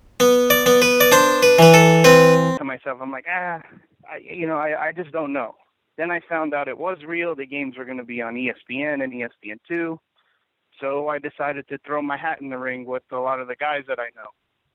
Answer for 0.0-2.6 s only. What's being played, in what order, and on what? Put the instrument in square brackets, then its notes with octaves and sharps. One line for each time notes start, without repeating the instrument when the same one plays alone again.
[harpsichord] B3
D5
B3
B4
D5
D4 C5
B4
E3 B4
A4
C4 B4